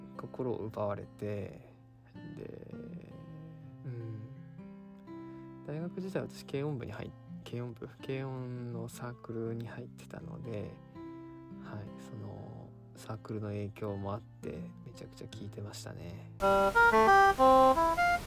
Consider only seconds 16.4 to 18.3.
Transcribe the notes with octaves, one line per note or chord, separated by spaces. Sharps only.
G3
A#4
A3
G4
C4
E4
F5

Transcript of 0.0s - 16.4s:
心を奪われてでうん。大学時代私軽音部に入っ軽音部？軽音のサークルに入ってたのではいそのサークルの影響もあってめちゃくちゃ聞いてましたね。